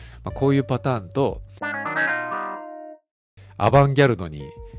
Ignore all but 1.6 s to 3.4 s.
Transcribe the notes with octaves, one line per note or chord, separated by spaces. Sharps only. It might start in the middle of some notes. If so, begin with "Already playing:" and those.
G#2 D4
C#4
D#3 F#3 D4
C#4 D#4
B2 D#4 F4
G3 B3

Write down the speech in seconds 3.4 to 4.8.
アバンギャルドに